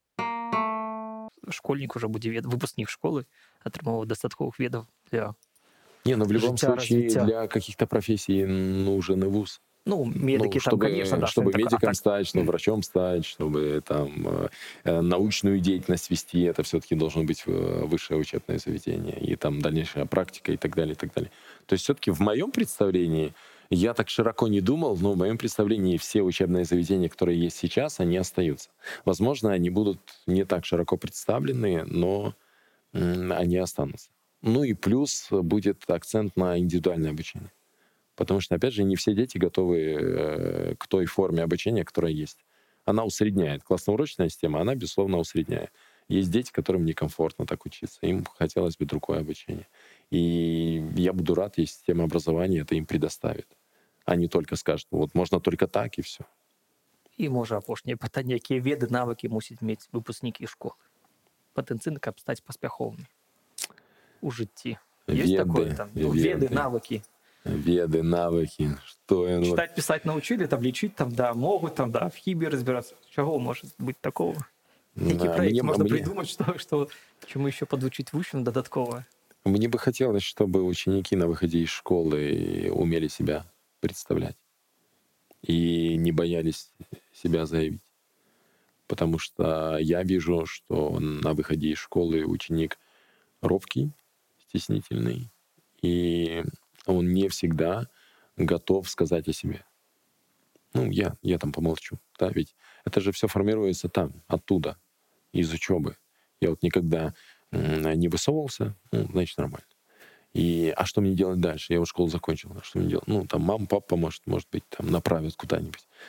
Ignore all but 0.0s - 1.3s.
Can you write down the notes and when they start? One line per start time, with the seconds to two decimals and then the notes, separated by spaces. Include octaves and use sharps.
0.19 A#3
0.52 A3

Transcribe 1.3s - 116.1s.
школьник уже будет вед... выпускник школы атрымоўваць дастатковых ведаў для не, ну, в любом случае развития. для каких-то профессий нужен и вуз. Ну, медики ну, чтобы, там, конечно, да. Чтобы медиком так, стать, чтобы врачом стать, чтобы там э, э, научную деятельность вести, это все-таки должно быть э, высшее учебное заведение, и там дальнейшая практика и так далее, и так далее. То есть все-таки в моем представлении, я так широко не думал, но в моем представлении все учебные заведения, которые есть сейчас, они остаются. Возможно, они будут не так широко представлены, но они останутся. Ну и плюс будет акцент на индивидуальное обучение. Потому что, опять же, не все дети готовы э, к той форме обучения, которая есть. Она усредняет. Классно-урочная система, она, безусловно, усредняет. Есть дети, которым некомфортно так учиться. Им хотелось бы другое обучение. И я буду рад, если система образования это им предоставит. А не только скажет, вот можно только так и все. І може апошняе пытанне якія веды навыкі мусіць мець выпускнікі школы патэнцыйна каб стаць паспяхоўнымі у жыцці веды, такое, там, ну, веды навыкі веды, навыки, что он... Читать, писать научили, там лечить, там, да, могут, там, да, в хибе разбираться. Чего может быть такого? Какие проекты мне, можно мне... придумать, что, что, чему еще подучить высшим додатково? Мне бы хотелось, чтобы ученики на выходе из школы умели себя представлять и не боялись себя заявить. Потому что я вижу, что на выходе из школы ученик робкий, стеснительный, и он не всегда готов сказать о себе. Ну, я, я там помолчу, да, ведь это же все формируется там, оттуда, из учебы. Я вот никогда не высовывался, ну, значит, нормально. И, а что мне делать дальше? Я уже школу закончил, а что мне делать? Ну, там мама, папа поможет, может быть, там направят куда-нибудь.